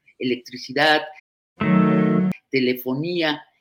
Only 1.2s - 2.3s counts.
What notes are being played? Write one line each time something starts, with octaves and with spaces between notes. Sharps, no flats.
D#3 F#3 A3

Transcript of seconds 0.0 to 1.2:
electricidad,